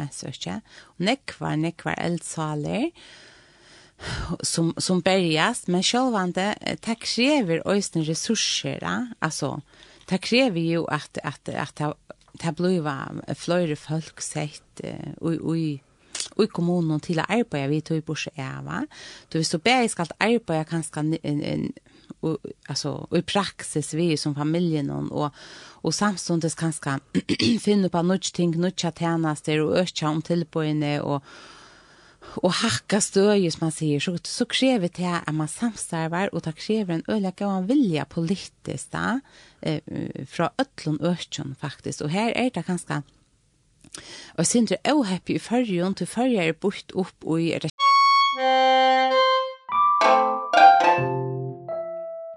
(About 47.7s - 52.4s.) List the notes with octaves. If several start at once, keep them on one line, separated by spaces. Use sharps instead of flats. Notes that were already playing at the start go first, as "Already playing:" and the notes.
C#6
C4
C5
B5 D6
A3 C4
F5 G5
F3 A5
C3
E5